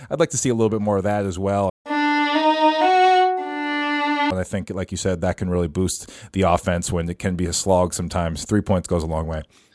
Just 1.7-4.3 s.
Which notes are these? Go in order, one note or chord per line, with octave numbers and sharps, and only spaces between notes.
D4
D#4
F#4
D4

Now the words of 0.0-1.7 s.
I'd like to see a little bit more of that as well.